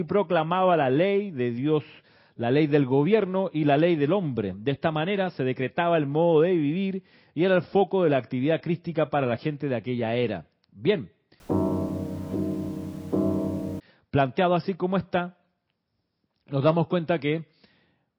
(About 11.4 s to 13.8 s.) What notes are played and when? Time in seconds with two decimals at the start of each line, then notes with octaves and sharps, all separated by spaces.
11.49 G1 F#2 D#3
12.31 G1 F#2 D#3
13.13 G1 F#2 D#3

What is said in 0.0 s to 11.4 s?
y proclamaba la ley de Dios la ley del gobierno y la ley del hombre. De esta manera se decretaba el modo de vivir y era el foco de la actividad crística para la gente de aquella era. Bien,